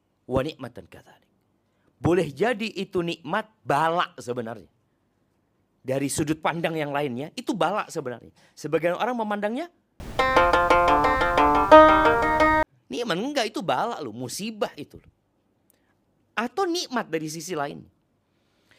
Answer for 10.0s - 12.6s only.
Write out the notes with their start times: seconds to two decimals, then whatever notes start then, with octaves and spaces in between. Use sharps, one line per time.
10.19 C4
10.36 F3
10.53 F3
10.70 F3
10.88 D3
11.04 C4
11.21 F3
11.38 D3
11.55 G3
11.72 D#4
11.88 G3
12.05 A#3
12.22 D#4
12.40 D#4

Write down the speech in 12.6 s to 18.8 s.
nikmat enggak itu bala loh, musibah itu. Atau nikmat dari sisi lain.